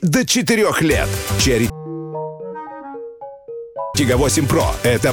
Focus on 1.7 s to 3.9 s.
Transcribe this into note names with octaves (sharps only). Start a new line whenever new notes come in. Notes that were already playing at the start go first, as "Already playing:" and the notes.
Already playing: D#3
E4
A#4 D#5 A#5
F#3 A#4
D#4
D#4 C#5 G#5
C#4
A#4
C#5 G#5
A#4
C#5 E5 G#5 B5